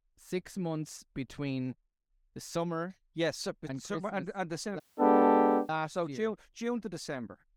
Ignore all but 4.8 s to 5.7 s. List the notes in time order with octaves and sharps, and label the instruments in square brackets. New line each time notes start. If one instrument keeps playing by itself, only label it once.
[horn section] G#3 B3 D4 G4 A4